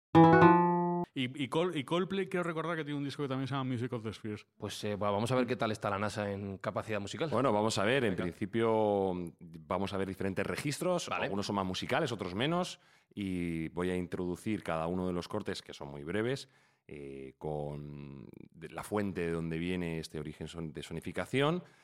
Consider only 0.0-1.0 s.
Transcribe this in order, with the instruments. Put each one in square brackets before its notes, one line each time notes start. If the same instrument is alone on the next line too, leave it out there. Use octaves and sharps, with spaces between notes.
[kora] E3
E4
F#4
F3